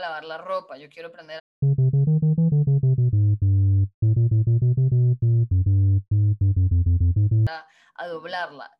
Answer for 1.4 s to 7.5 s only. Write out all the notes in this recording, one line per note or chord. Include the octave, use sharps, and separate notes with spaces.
C#3
C3
C#3
D#3
D#3
E3
D3
C#3
C3
B2
G#2
G2
A2
A#2
A2
A#2
B2
C3
B2
A#2
F#2
G2
G#2
G2
F#2
F2
F2
F2
G#2
A2